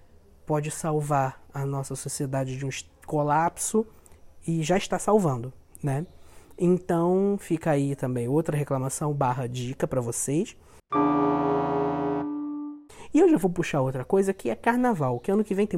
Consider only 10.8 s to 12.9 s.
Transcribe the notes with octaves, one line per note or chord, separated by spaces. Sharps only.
E2 C#3 D4 D6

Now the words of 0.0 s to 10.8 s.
pode salvar a nossa sociedade de um colapso e já está salvando, né? Então fica aí também outra reclamação barra dica para vocês.